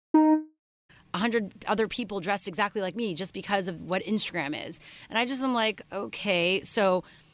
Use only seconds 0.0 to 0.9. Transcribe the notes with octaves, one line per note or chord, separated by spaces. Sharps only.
D#4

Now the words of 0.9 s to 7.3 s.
a hundred other people dressed exactly like me just because of what Instagram is. And I just am like, okay, so